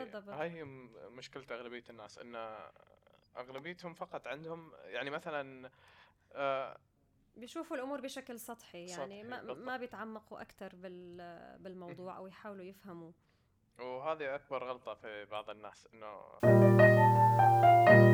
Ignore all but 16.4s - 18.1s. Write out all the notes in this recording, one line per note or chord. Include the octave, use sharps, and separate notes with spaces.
A#2 G3 D#5
D5
D#5
A5
A5
G5
F5
A#2 G3 D#5